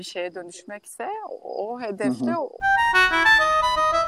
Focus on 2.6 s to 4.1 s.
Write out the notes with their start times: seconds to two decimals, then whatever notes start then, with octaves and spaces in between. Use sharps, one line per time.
2.62 G5
2.77 A#5
2.94 F#4
3.11 E4
3.25 A5
3.40 D#5
3.62 B5
3.76 D#5
3.92 E5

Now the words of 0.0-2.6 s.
şeye dönüşmekse o, hedefte hı hı.